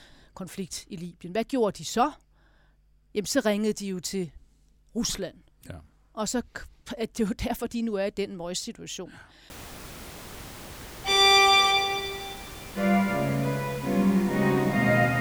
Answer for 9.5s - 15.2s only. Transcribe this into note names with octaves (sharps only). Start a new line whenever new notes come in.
G4 D6
G3 F4 B4 D5 F5
C#3 G#3 A3
B4
F#3 G3 B3 C#4 F4
C#3 G3 G#3 C4 D#4 F#4
D#2 B2 G#3 C4 D#5 F5